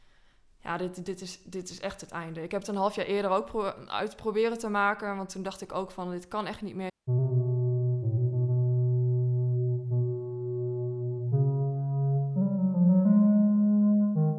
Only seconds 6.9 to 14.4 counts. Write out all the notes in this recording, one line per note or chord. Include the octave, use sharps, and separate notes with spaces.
B2
C3
B2
A2
B2
B2
B2
B2
C#3
F#3
G3
F#3
F3
F#3
G#3
D#3